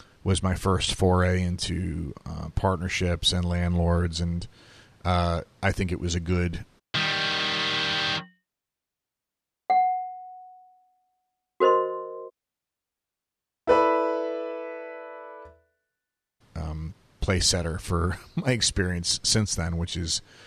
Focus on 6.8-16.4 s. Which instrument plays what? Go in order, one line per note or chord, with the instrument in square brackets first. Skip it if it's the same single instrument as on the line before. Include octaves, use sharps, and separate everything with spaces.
[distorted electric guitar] D#3 G3
[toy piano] F#5
F#4 A#4 C5 D#5 C6
[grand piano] E4 A4 B4 D5 E5 B5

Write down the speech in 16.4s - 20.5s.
um, place setter for my experience since then, which is